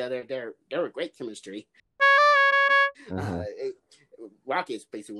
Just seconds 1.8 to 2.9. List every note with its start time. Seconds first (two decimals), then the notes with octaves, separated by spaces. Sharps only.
2.01 C#5
2.18 D5
2.35 C#5
2.52 C#5
2.69 C#5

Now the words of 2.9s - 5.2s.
Mm-hmm. Uh, it, Rocket is basically